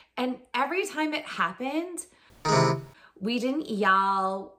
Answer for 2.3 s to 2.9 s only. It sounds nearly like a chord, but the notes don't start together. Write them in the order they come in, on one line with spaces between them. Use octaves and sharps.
D#3 G#3 C3 E3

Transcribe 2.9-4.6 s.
we didn't yell.